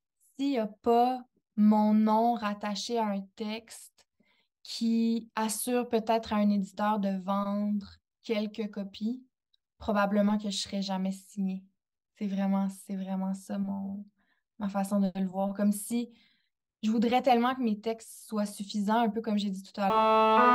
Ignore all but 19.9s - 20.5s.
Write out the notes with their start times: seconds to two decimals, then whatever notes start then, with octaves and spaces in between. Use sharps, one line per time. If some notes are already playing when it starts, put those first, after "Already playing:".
Already playing: A3
20.37 B3